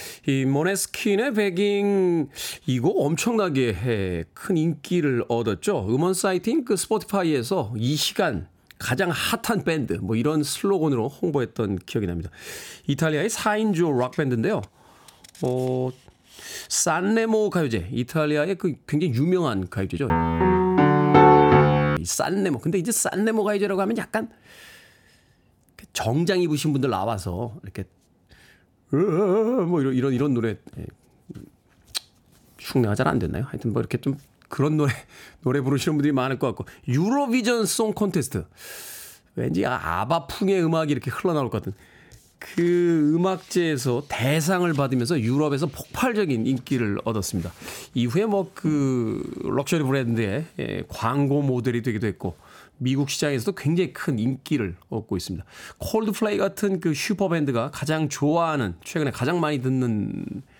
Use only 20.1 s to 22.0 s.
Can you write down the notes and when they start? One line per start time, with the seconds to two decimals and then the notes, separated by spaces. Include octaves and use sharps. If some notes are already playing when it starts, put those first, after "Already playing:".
Already playing: E2
20.40 F#3
20.78 D3
21.14 D2 F#4 A4
21.51 D2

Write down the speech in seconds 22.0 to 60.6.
이 산네모. 근데 이제 산네모 가요제라고 하면 약간 그 정장 입으신 분들 나와서 이렇게 뭐 이런 이런 이런 노래 예. 흉내가 잘 안 됐나요? 하여튼 뭐 이렇게 좀 그런 노래 노래 부르시는 분들이 많을 것 같고 유로비전 송 콘테스트 왠지 아바풍의 음악이 이렇게 흘러나올 것 같은 그 음악제에서 대상을 받으면서 유럽에서 폭발적인 인기를 얻었습니다. 이후에 뭐 그 럭셔리 브랜드의 예, 광고 모델이 되기도 했고 미국 시장에서도 굉장히 큰 인기를 얻고 있습니다. 콜드플레이 같은 그 슈퍼밴드가 가장 좋아하는 최근에 가장 많이 듣는